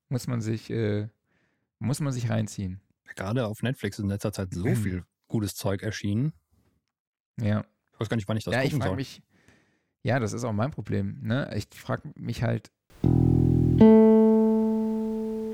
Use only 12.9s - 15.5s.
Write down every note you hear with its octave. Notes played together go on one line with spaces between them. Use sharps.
E1
A3